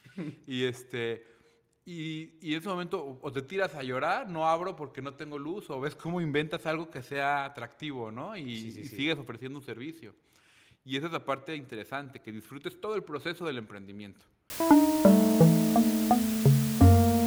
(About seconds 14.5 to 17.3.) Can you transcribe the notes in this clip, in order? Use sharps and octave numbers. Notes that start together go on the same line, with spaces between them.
E4
D4 D#4
G3 A3
E3
A#3
B3
C#3
F#2 A#3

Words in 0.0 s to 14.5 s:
y este, y, y en ese momento o- o te tiras a llorar, no abro porque no tengo luz, o ves cómo inventas algo que sea atractivo, ¿no? Y, Sí, sí, y sí. sigues ofreciendo un servicio. Y esa es la parte interesante, que disfrutes todo el proceso del emprendimiento.